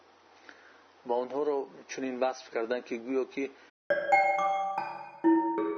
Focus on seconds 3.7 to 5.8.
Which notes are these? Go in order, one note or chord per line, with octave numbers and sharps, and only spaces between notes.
D5
G5
D6
A5
E4
G#4